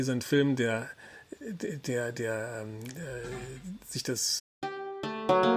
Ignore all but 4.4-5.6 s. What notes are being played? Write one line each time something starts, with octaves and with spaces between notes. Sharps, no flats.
G4
A3
F#3
A#3